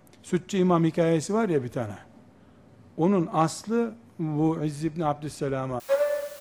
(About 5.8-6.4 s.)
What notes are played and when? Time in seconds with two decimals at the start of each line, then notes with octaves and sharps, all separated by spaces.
5.89 C#5
5.98 D5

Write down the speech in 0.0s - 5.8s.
Sütçü İmam hikayesi var ya bir tane. Onun aslı bu İzz ibn Abdüsselam'a